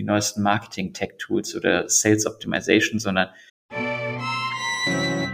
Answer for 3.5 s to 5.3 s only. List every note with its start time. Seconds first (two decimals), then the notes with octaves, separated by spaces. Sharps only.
3.73 B2 A4 D5
4.21 A#5 C6 E6
4.54 B6
4.87 C2 F#2 E3 F#3 C4 C#4